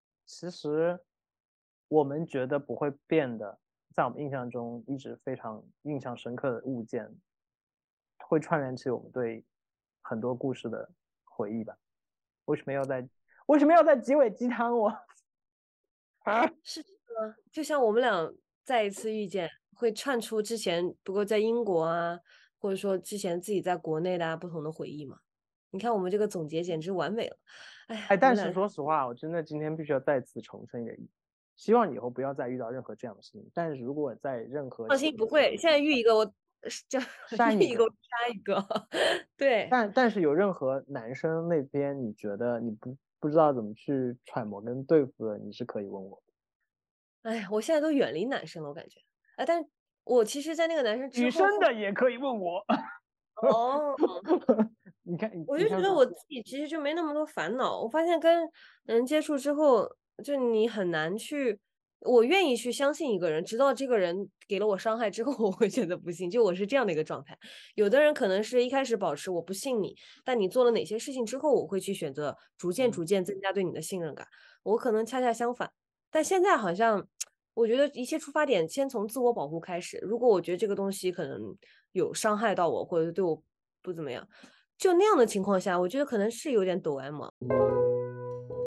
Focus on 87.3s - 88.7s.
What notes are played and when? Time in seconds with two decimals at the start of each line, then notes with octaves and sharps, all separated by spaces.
87.41 B2
87.50 C5
87.59 G#4
87.68 B4
88.50 B4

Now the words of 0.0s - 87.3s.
其实。我们觉得不会变的，在我们印象中一直非常印象深刻的物件，会串联起我们对很多故事的回忆吧？为什么要在为什么要在结尾鸡汤我？啊， 是吗？就像我们俩再一次遇见，会串出之前不过在英国啊，或者说之前自己在国内的不同的回忆嘛？你看我们这个总结简直完美了，哎哎，但是说实话，我真的今天必须要再次重申一个。希望以后不要再遇到任何这样的事情。但是如果在任何放心不会，现在遇一个我就杀 一个杀一个。对，但但是有任何男生那边你觉得你不不知道怎么去揣摩跟对付的，你是可以问我。哎，我现在都远离男生了，我感觉。哎，但我其实，在那个男生女生的也可以问我。哦，你看，我就觉得我自己其实就没那么多烦恼。我发现跟人接触之后，就你很难去，我愿意去相信一个人，直到这个人给了我伤害之后， 我会觉得不信。就我是这样的一个状态。有的人可能是一开始保持我不信你，但你做了哪些事情之后，我会去选择逐渐逐渐增加对你的信任感。我可能恰恰相反，但现在好像。我觉得一切出发点先从自我保护开始。如果我觉得这个东西可能有伤害到我，或者对我不怎么样，就那样的情况下，我觉得可能是有点抖 M。